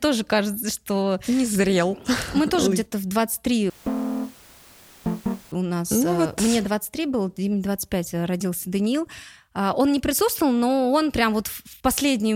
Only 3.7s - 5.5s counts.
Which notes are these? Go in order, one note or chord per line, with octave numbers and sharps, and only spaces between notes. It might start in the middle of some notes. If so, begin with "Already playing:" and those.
A3 C4
F3 A3
G3 A#3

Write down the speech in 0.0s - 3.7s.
тоже кажется, что... Не зрел. Мы тоже где-то в 23